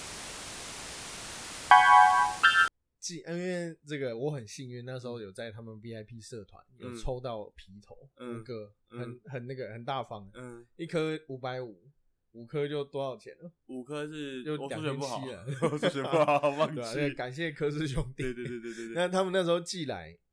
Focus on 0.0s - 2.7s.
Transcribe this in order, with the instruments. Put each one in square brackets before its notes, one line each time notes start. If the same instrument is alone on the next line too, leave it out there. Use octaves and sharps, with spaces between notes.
[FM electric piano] F#5 G#5 B5 C#6 G6
E6 F6 G6 A6